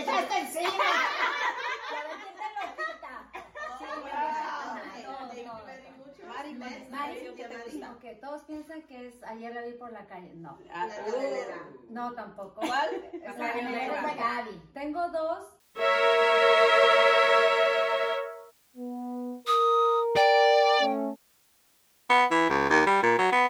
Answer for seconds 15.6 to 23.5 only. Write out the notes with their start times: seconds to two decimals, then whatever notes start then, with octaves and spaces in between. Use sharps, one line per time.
15.80 A#4 C#5 E5
18.77 B3
19.47 A#4 D#6
20.16 D5 G5
20.80 A3 C#4
22.10 B3
22.31 E3
22.49 C#2
22.69 D#2
22.86 G3
23.03 A#2
23.19 F#3
23.32 B3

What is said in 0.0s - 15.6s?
echaste encima. Ya ves quién te lo quita. Sí, Wow. ajá, Ok, todo, thank you todo, very Mari, que te gusta. Todos piensan que es ayer la vi por la calle. No, Ah, La no tampoco. Gaby. Tengo dos,